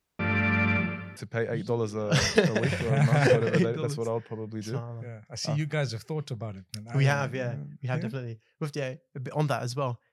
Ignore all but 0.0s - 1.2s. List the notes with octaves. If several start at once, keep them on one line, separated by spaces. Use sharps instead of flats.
G2 F3 A3 D5